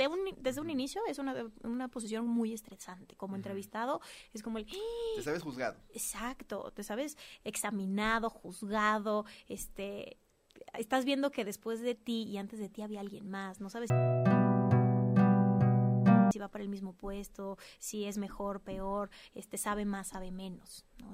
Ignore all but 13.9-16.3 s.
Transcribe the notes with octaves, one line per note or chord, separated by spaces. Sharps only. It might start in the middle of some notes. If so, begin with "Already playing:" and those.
Already playing: B2 E5
G3
B3
B2
G3 B3
B2
G3 A#3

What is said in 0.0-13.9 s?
De un, desde un inicio es una, una posición muy estresante. Como entrevistado es como el... Te sabes juzgado. Exacto, te sabes examinado, juzgado, este estás viendo que después de ti y antes de ti había alguien más, no sabes